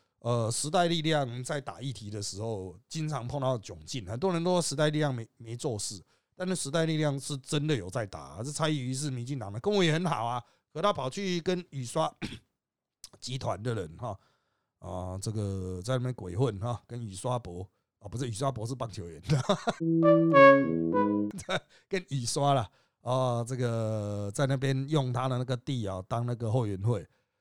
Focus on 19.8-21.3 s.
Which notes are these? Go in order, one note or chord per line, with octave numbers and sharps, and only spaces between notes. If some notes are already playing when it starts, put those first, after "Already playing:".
Already playing: E3
D5
C#3 C#5
E2
G#2 B4